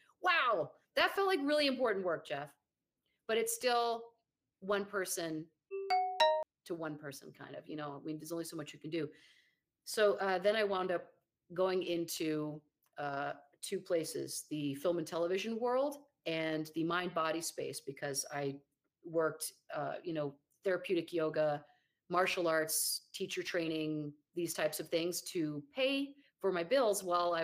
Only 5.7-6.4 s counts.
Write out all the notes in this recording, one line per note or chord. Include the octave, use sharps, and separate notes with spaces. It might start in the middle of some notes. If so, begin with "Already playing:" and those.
Already playing: G4
F#5
D#5 A#5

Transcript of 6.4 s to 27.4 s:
to one person kind of you know i mean there's only so much you can do. So uh, then i wound up going into uh, two places the film and television world and the mind body space because i worked uh, you know therapeutic yoga martial arts teacher training these types of things to pay for my bills while i